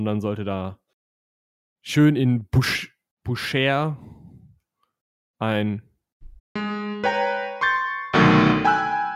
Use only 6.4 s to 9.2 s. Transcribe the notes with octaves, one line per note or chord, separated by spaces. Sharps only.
G#3
B4 C#5 G5 A#5
C6 C#6 G6 A6
C2 B2 D3 D#3 F#3 A3
G5 G#5 B5 E6 F#6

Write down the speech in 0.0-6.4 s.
dann sollte da schön in Busher ein